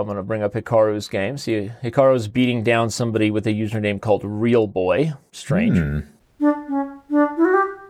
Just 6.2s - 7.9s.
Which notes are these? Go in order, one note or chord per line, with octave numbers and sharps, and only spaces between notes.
D4
C#4
D4
E4
F#4
G4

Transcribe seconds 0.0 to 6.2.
I'm going to bring up Hikaru's game. See, Hikaru's beating down somebody with a username called Real Boy. Strange. Mm.